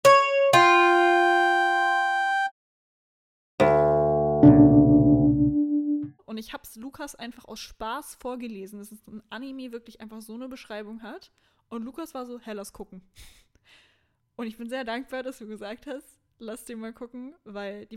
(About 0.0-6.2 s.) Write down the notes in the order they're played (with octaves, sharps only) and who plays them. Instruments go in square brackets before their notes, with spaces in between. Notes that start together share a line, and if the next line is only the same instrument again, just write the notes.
[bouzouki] C#5
[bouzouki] F4 [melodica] G5
[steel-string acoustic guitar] D2
[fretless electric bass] B1 A#2 C#3 [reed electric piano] D4